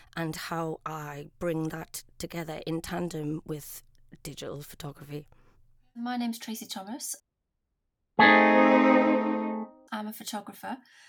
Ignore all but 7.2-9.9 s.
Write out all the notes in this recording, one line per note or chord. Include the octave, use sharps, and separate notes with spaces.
A3 C4 D#4 G#4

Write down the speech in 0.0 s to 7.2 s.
and how I bring that together in tandem with digital photography. My name's Tracy Thomas.